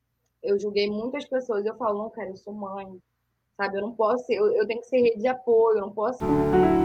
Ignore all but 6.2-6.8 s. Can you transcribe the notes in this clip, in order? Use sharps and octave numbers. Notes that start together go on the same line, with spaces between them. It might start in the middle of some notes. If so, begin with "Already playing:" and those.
Already playing: D2 F#3 A3
D3
F#3 F#4
E4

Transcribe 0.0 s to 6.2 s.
Eu julguei muitas pessoas. Eu falo, não, cara, eu sou mãe, sabe? Eu não posso ser, eu, eu tenho que ser rede de apoio, eu não posso